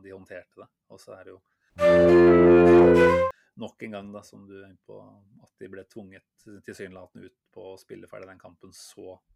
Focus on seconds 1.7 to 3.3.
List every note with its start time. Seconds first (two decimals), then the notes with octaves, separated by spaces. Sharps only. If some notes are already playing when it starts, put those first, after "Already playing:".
1.79 F2 D5
2.07 F4
2.27 E4
2.46 F4
2.65 F4
2.79 B4
2.94 B4
3.08 C5